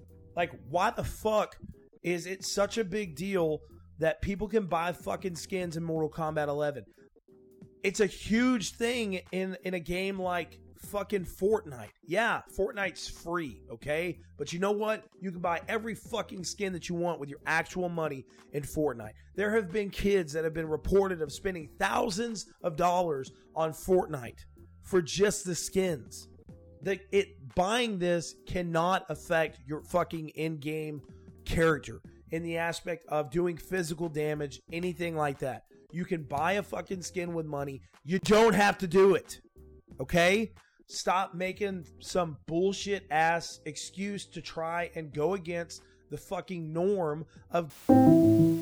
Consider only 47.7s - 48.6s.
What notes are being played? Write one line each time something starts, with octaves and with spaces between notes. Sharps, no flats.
A2 C4
E3 E4
A2
E3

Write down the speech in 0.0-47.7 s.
Like, why the fuck is it such a big deal that people can buy fucking skins in Mortal Kombat 11? It's a huge thing in in a game like fucking Fortnite. Yeah, Fortnite's free, okay? But you know what? You can buy every fucking skin that you want with your actual money in Fortnite. There have been kids that have been reported of spending thousands of dollars on Fortnite for just the skins. The, it buying this cannot affect your fucking in-game character in the aspect of doing physical damage, anything like that. You can buy a fucking skin with money. You don't have to do it. Okay? Stop making some bullshit ass excuse to try and go against the fucking norm of